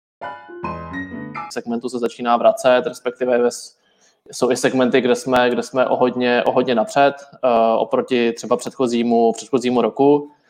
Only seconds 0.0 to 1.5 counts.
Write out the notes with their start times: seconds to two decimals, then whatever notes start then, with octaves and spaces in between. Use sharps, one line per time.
0.21 D5 F5 G#5 B5 F#6
0.49 F4
0.63 E2 G#3 C6 D#7
0.91 F#2 A#6
1.11 D3 A3 B3
1.35 G#5 D6 E6 C7 D7